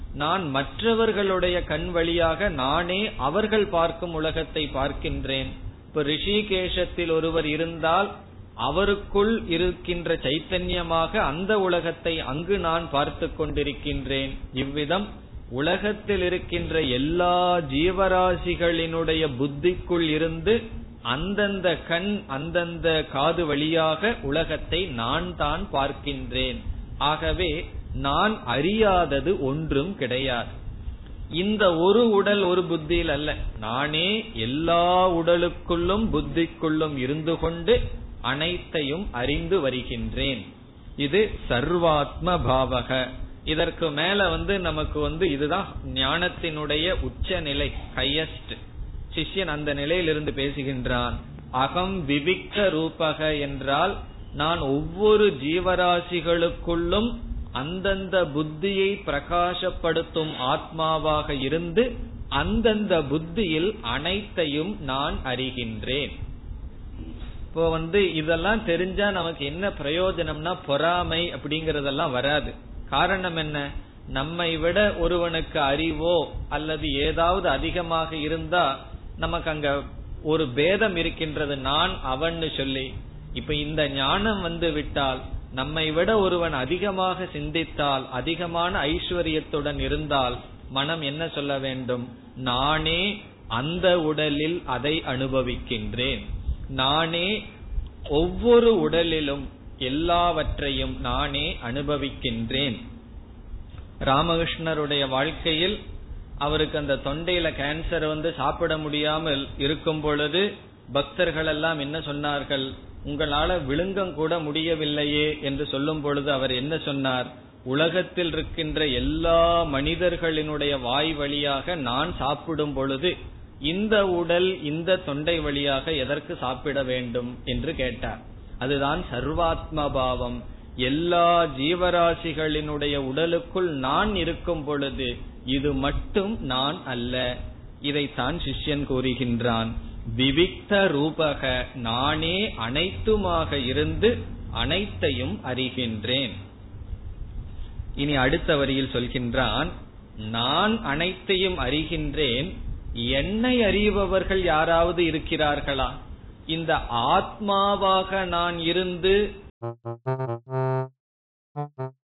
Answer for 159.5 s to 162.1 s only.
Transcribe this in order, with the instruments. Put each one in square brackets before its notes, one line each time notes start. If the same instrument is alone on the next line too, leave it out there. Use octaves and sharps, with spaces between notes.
[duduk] A#2
A#2
C3
C3
A#2
C3
D3
C3